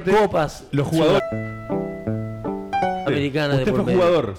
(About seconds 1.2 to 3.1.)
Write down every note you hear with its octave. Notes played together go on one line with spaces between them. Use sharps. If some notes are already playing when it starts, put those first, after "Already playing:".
Already playing: E5
A2
E3 G3 D4
A2
G3 D4 A4
G5
F#3 F#5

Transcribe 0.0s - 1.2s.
copas Los jugadores.